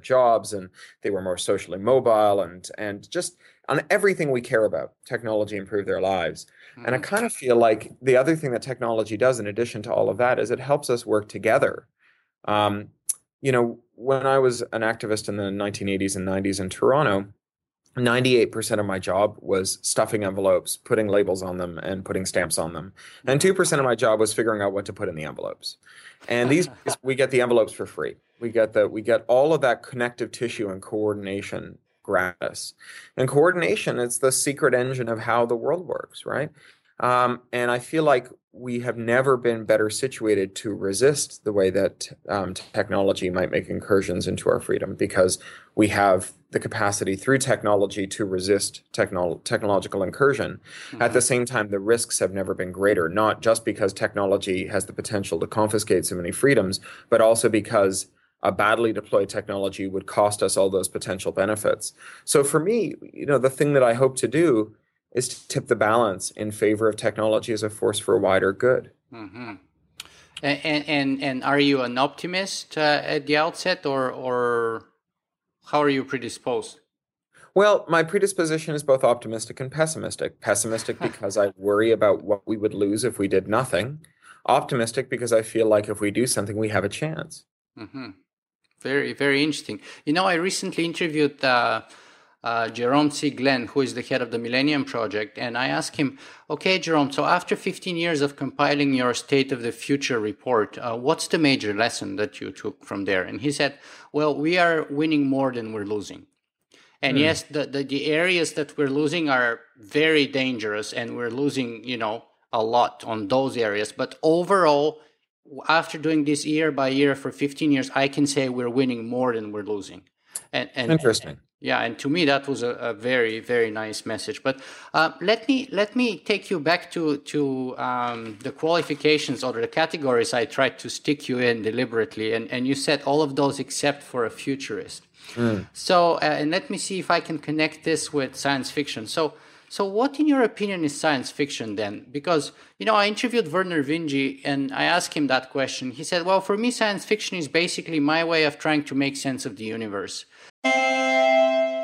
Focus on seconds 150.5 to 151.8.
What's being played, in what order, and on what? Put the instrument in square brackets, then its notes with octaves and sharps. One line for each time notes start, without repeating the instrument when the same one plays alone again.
[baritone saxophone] C4 [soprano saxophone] E5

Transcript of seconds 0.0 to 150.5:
jobs and they were more socially mobile and and just on everything we care about technology improved their lives mm-hmm. and i kind of feel like the other thing that technology does in addition to all of that is it helps us work together um, you know when i was an activist in the 1980s and 90s in toronto 98% of my job was stuffing envelopes, putting labels on them, and putting stamps on them. And 2% of my job was figuring out what to put in the envelopes. And these we get the envelopes for free. We get the we get all of that connective tissue and coordination gratis. And coordination is the secret engine of how the world works, right? Um, and I feel like we have never been better situated to resist the way that um, technology might make incursions into our freedom because we have the capacity through technology to resist technolo- technological incursion. Mm-hmm. At the same time, the risks have never been greater, not just because technology has the potential to confiscate so many freedoms, but also because a badly deployed technology would cost us all those potential benefits. So for me, you know, the thing that I hope to do is to tip the balance in favor of technology as a force for a wider good. Mm-hmm. And, and and are you an optimist uh, at the outset, or or how are you predisposed? Well, my predisposition is both optimistic and pessimistic. Pessimistic because I worry about what we would lose if we did nothing. Optimistic because I feel like if we do something, we have a chance. Mm-hmm. Very, very interesting. You know, I recently interviewed uh, uh, Jerome C. Glenn, who is the head of the Millennium Project. And I asked him, okay, Jerome, so after 15 years of compiling your State of the Future report, uh, what's the major lesson that you took from there? And he said, well, we are winning more than we're losing. And mm. yes, the, the, the areas that we're losing are very dangerous and we're losing, you know, a lot on those areas. But overall, after doing this year by year for 15 years, I can say we're winning more than we're losing. And, and interesting. Yeah, and to me that was a, a very very nice message. But uh, let me let me take you back to to um, the qualifications or the categories I tried to stick you in deliberately, and and you said all of those except for a futurist. Mm. So uh, and let me see if I can connect this with science fiction. So. So, what, in your opinion, is science fiction then? Because, you know, I interviewed Vernor Vinge and I asked him that question. He said, Well, for me, science fiction is basically my way of trying to make sense of the universe